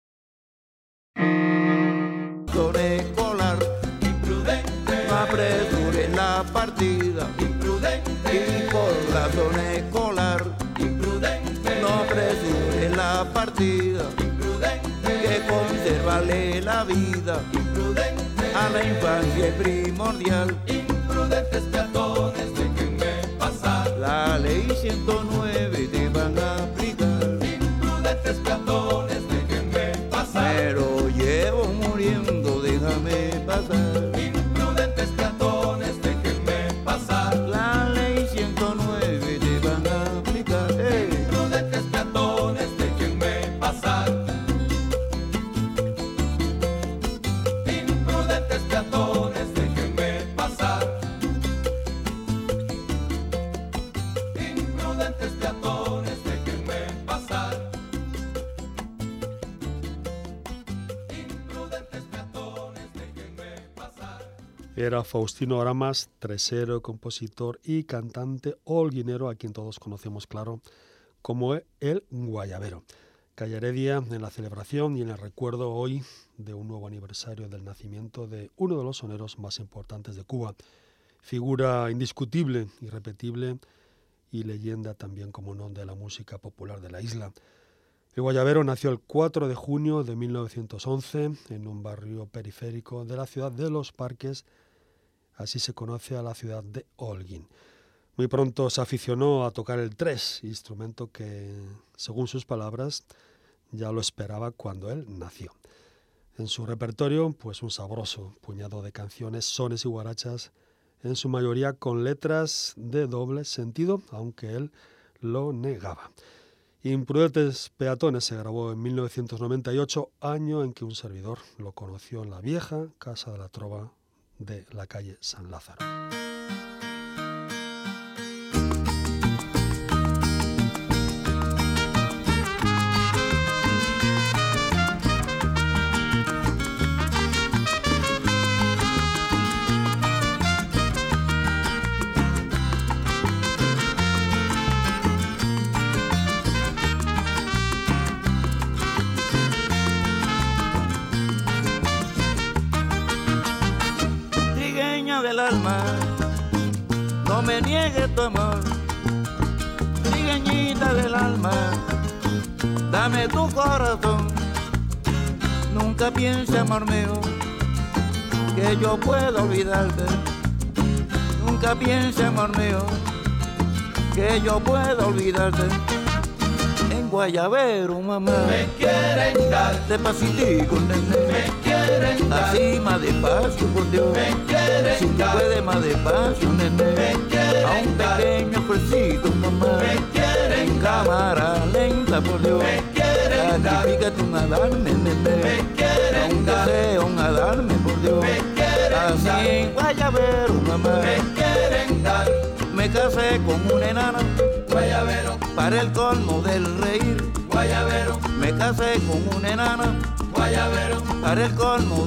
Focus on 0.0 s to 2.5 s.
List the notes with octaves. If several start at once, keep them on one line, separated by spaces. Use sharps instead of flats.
D#3 F3